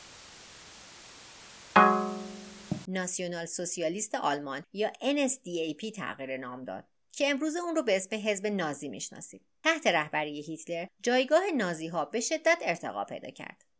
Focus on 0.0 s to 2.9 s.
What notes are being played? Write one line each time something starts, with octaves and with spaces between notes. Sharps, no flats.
F#3 G#3 G#5